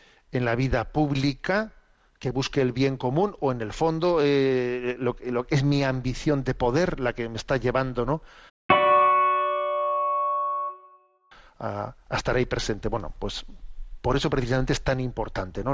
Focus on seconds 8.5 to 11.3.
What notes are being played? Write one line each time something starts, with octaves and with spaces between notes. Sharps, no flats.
F#4 D5 B5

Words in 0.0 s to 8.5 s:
en la vida pública que busque el bien común o en el fondo eh, lo, que es mi ambición de poder la que me está llevando ¿no?